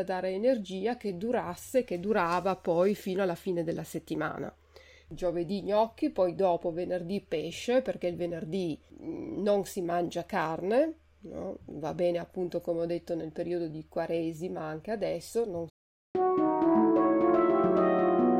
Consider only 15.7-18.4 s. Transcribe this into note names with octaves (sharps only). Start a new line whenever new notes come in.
F#4
D#4
E4
A3
C#5
F4
E5
G4
F#3
D#5
F4
B3